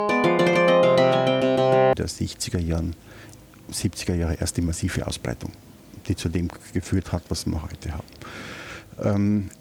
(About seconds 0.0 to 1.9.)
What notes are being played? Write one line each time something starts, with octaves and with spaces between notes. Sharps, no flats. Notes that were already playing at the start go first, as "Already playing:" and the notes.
Already playing: G#3
B3 D5
F3 F5
F3 D5
C5
G#3 D5
C4 D#5
C3 F5
C3 B5
G3 G#5
C4 G5
C3
C3
G3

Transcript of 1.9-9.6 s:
der 60er Jahren, 70er Jahre erst die massive Ausbreitung, die zu dem geführt hat, was wir heute haben. Ähm,